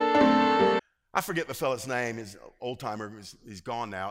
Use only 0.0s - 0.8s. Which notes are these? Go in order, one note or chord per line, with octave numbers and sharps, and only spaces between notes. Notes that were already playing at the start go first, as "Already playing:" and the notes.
Already playing: A#3 D4 A4
D4
A3 C4
G3 A#3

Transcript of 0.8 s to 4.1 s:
I forget the fellow's name, his old timer, he's gone now.